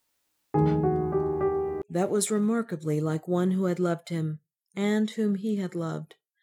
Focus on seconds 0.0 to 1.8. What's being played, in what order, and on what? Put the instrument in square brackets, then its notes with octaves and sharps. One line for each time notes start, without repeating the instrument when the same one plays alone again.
[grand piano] F1 D#2 D#3 G#4
F#4
G4
G4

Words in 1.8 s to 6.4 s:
that was remarkably like one who had loved him, and whom he had loved,